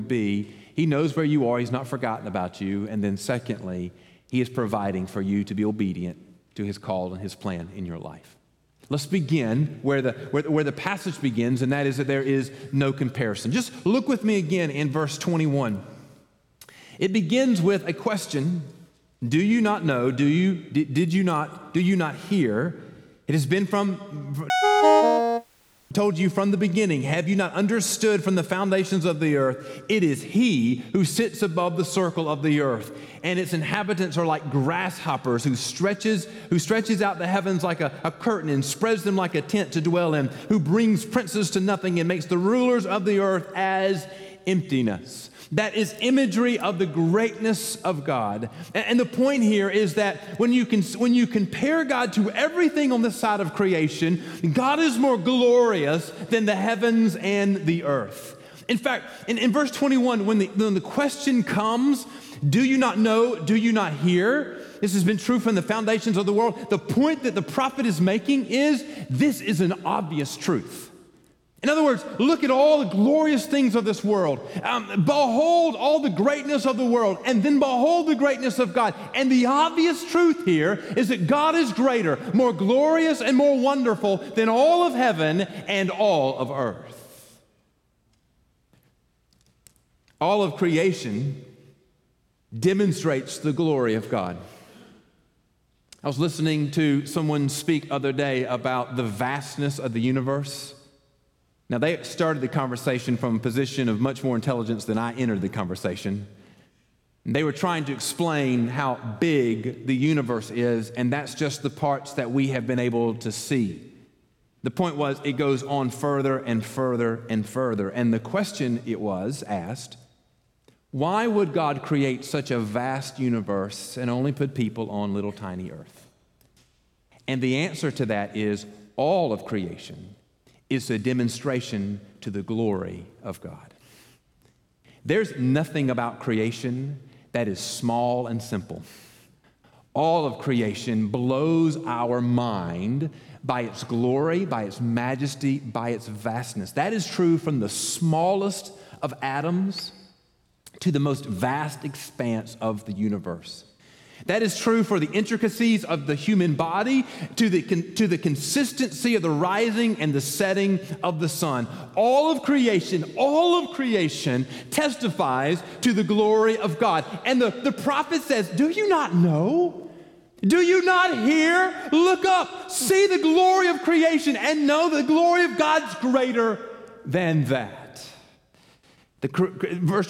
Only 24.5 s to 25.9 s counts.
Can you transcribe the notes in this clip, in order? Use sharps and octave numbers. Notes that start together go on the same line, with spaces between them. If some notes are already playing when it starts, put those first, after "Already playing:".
Already playing: F#5
G#4
D#4
A#3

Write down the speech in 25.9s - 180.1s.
told you from the beginning. Have you not understood from the foundations of the earth? It is He who sits above the circle of the earth, and its inhabitants are like grasshoppers, who stretches, who stretches out the heavens like a, a curtain and spreads them like a tent to dwell in, who brings princes to nothing and makes the rulers of the earth as emptiness. That is imagery of the greatness of God. And the point here is that when you, can, when you compare God to everything on the side of creation, God is more glorious than the heavens and the earth. In fact, in, in verse 21, when the, when the question comes, do you not know? Do you not hear? This has been true from the foundations of the world. The point that the prophet is making is this is an obvious truth. In other words, look at all the glorious things of this world. Um, behold all the greatness of the world, and then behold the greatness of God. And the obvious truth here is that God is greater, more glorious, and more wonderful than all of heaven and all of earth. All of creation demonstrates the glory of God. I was listening to someone speak other day about the vastness of the universe. Now, they started the conversation from a position of much more intelligence than I entered the conversation. They were trying to explain how big the universe is, and that's just the parts that we have been able to see. The point was, it goes on further and further and further. And the question it was asked why would God create such a vast universe and only put people on little tiny earth? And the answer to that is all of creation is a demonstration to the glory of God. There's nothing about creation that is small and simple. All of creation blows our mind by its glory, by its majesty, by its vastness. That is true from the smallest of atoms to the most vast expanse of the universe. That is true for the intricacies of the human body, to the, to the consistency of the rising and the setting of the sun. All of creation, all of creation testifies to the glory of God. And the, the prophet says, Do you not know? Do you not hear? Look up, see the glory of creation, and know the glory of God's greater than that. The, verse